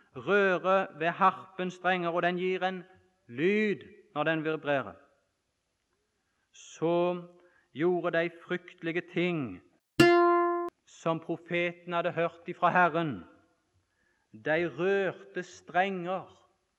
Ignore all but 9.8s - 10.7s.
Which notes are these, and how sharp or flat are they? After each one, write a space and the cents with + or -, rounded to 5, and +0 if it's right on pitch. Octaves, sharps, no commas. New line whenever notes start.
F4 -10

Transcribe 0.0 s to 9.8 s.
rører ved harpens strenger, og den gir en lyd når den vibrerer, så gjorde de fryktelige ting